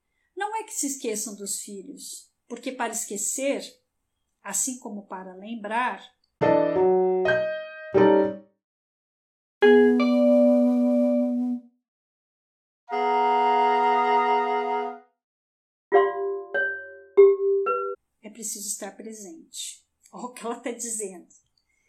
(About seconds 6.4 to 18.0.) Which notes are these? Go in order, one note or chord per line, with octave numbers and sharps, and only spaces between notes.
E3 D4 A4 D#5
F#3
D#5 G6
G3 C#4 D#4 A4 D5
B3 G#4
D5
B3 G#4 F5 A#5
F4 G4 D5 F5 C6
C#5
G4
B4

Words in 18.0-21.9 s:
é preciso estar presente. Olha o que ela está dizendo.